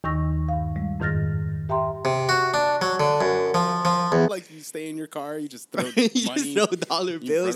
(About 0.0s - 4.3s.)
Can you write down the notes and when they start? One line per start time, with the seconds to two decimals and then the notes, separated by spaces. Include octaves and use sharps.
0.04 D#2 D#3 C#6 E6 A#6
0.49 G2 F5
0.76 G3 G#3
1.00 F2 G#2 D#3 F6 A6 A#6
1.69 G4 E5 G5 A#5 C6
2.05 C3
2.29 F#4
2.54 D4
2.82 F#3
3.00 D3
3.21 F#2
3.54 F3
3.85 F3
4.12 E2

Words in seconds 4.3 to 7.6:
Like you stay in your car, you just throw you money, throw dollar bills.